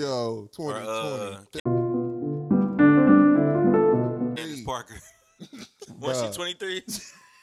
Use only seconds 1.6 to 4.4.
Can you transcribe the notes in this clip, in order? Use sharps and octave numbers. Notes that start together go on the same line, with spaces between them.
B2 F4
B3
D3
G3 B3
D3 D4
C4
G3 B3 D4
D3 E4
F4
G3 B3
A4
B2
B3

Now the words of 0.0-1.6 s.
Yo, or uh, 2023.